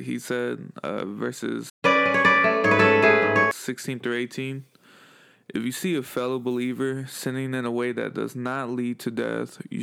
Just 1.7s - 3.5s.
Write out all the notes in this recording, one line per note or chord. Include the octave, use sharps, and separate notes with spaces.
C#4 B4 D5
C#4
C#5
C#4 B4 D5
A3
G#2 C#5
B4
C#4 A4 C#5
A3 G#4 B4
G#2
C#5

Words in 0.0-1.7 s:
he said, uh, verses